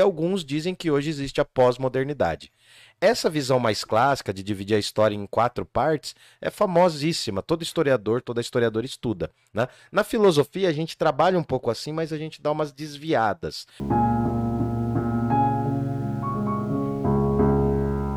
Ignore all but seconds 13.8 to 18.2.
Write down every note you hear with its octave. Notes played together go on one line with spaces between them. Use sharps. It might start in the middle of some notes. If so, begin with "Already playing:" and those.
Already playing: C#2
A#2 G#5
A#2
A#2
A#2
C#3 G#5
C#3
G#3
C#6
G#3
C#6
C#3
C#2
C#2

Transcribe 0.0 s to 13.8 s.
alguns dizem que hoje existe a pós-modernidade. Essa visão mais clássica de dividir a história em quatro partes é famosíssima. Todo historiador, toda historiadora estuda. Né? Na filosofia a gente trabalha um pouco assim, mas a gente dá umas desviadas.